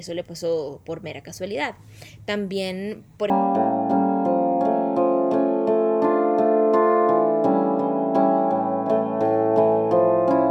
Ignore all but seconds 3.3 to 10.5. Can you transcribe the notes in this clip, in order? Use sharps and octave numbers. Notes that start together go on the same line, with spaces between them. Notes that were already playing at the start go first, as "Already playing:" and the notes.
Already playing: G3 A#3 C#4
A2
G3 A#3 C#4
F3
A3 C#4
F3
A3 C#4
A3
D4 F4
A3
D4 F4
E3
G3 C#4 E4
E3
G3 C#4 E4
A2
E3 A3
A2
E3 A3
F3
C#4 E4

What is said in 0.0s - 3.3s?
eso le pasó por mera casualidad. También, por